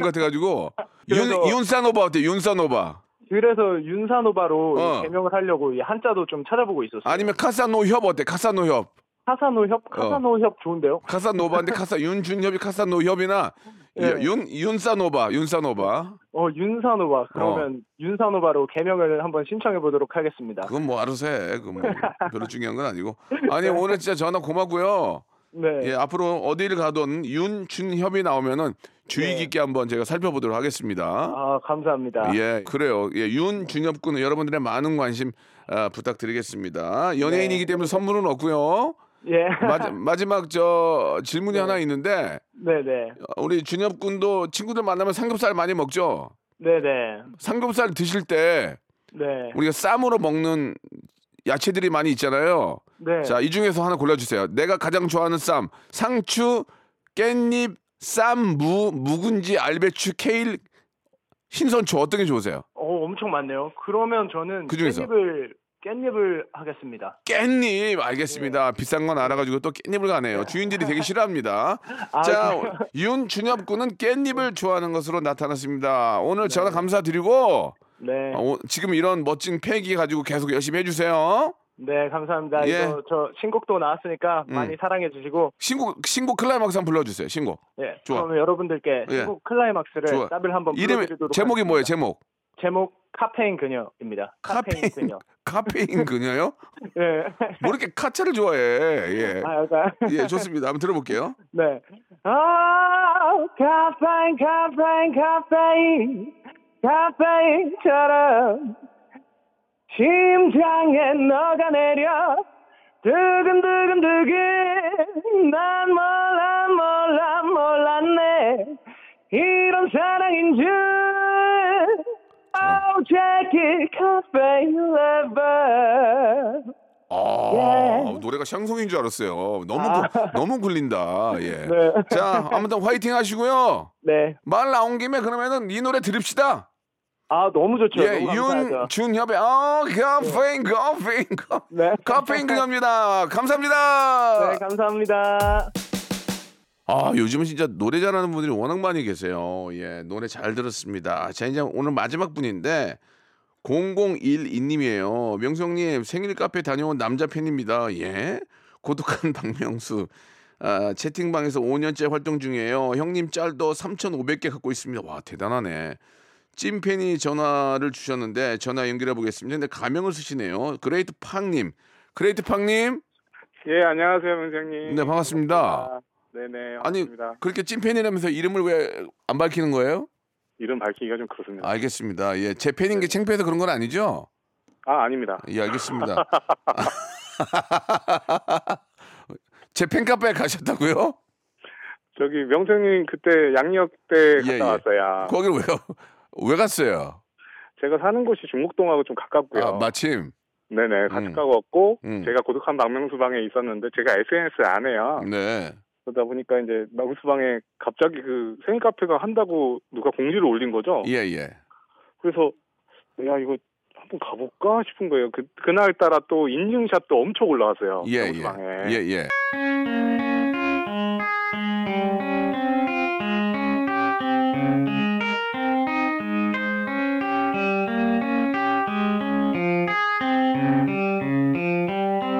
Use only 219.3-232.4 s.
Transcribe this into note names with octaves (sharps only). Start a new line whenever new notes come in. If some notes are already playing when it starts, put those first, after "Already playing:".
Already playing: C#5
C#4
A#3
C#4
F4
G#3
G#4
G#3
G3
C#4
C4
F4
G#3
C#4
G4
C4
C#3
G#3
A#4
C4
D#4
G#3
C5
C#4
G4
G3
A#3
C#4
G4
G#3
C#4
F3
G#4
C4
C#3
G3
C#3
F3
G3
C4